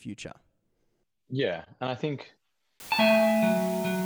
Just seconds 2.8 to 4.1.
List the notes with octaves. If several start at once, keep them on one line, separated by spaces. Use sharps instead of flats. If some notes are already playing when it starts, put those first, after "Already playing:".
A5
A3 E5 G#5
F#3
F#3